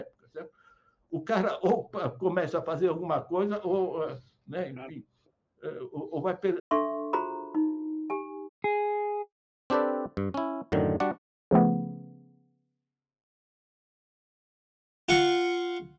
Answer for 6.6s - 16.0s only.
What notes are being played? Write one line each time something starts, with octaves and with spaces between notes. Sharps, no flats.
D4 A4 E5 C6 C#6
F4 F#4 G#4 C5 A#5 B5
D#4
G4 G#5
G#4
C4 D4 G4 A4 B4 D5
G2
C#4 E4
F#2 A2 D3 D#3
G3 D4 F#4 D5 F#5
C#3 F3 A3 B3
F4 F#5 C#6